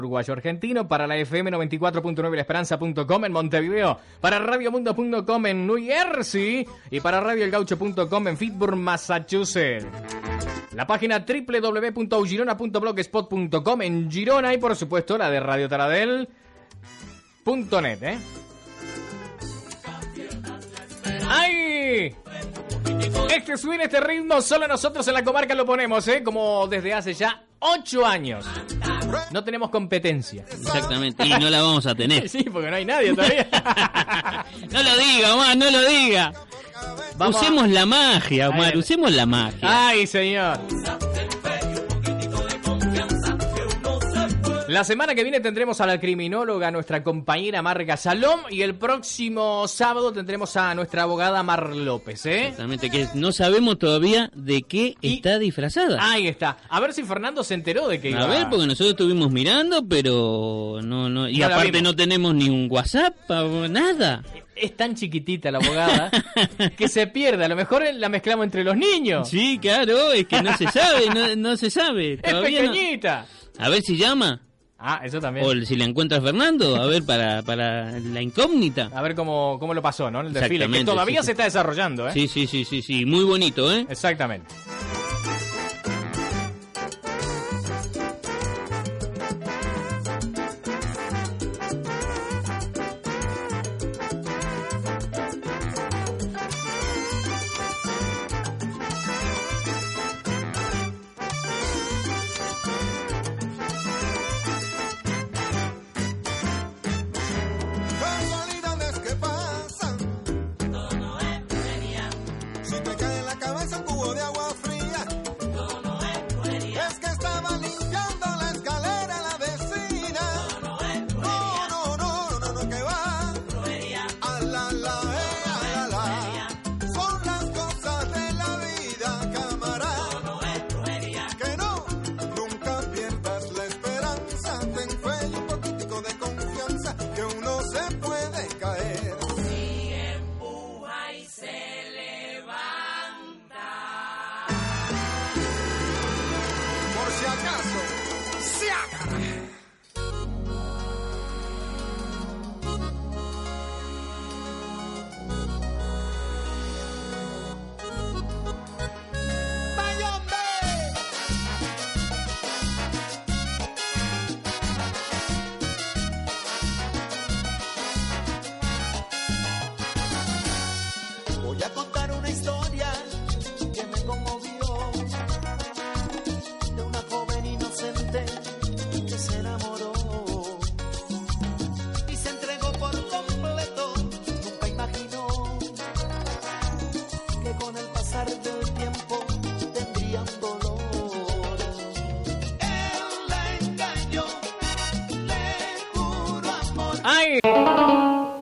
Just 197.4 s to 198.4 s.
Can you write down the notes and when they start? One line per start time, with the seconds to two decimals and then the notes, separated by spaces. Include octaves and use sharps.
197.44 A3
197.55 C#4
197.66 D#4
197.77 D4
197.88 C#4